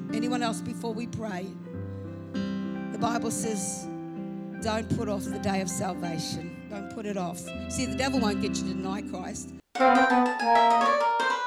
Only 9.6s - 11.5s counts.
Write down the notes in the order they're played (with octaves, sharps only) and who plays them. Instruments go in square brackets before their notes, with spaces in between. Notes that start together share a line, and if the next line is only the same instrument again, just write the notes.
[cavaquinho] F#5
[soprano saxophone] C4 [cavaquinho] F5
[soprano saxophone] B3
[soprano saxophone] C4 [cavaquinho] G5
[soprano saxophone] B3 [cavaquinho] A5
[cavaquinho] A5
[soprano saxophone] A#3 [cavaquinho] G#5
[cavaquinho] E5
D#5
C#5
D5
A#4
C5
B4